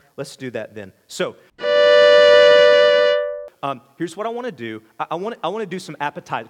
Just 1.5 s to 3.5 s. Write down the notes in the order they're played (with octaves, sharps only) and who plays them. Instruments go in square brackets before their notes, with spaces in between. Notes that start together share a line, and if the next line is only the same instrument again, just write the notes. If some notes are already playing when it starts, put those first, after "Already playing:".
[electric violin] B4 D5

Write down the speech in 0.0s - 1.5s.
Let's do that then. So,